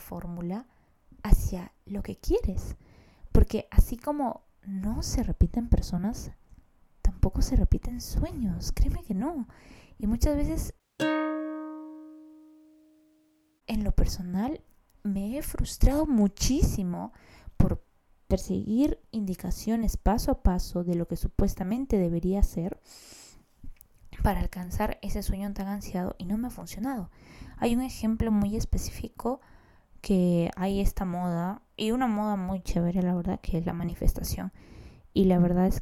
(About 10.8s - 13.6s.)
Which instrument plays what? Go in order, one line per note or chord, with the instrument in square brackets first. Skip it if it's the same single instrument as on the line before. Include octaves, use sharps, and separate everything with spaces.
[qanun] D#4 C#5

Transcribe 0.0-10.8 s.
fórmula hacia lo que quieres. Porque así como no se repiten personas, tampoco se repiten sueños, créeme que no. Y muchas veces